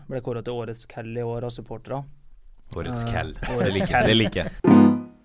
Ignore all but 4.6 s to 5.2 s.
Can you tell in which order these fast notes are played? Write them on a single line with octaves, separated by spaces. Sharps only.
F3 G#2 B3